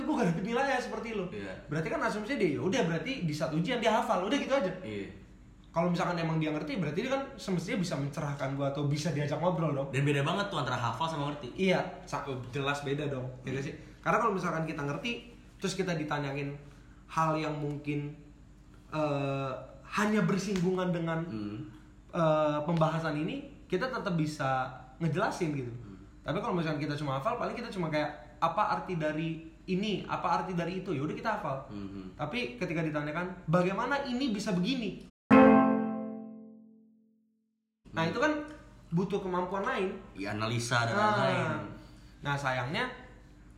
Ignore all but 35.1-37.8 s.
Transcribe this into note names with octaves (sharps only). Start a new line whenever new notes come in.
A3 C4 C5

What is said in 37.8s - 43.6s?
Nah itu kan butuh kemampuan lain. Ya, analisa dan Nah, lain-lain. nah sayangnya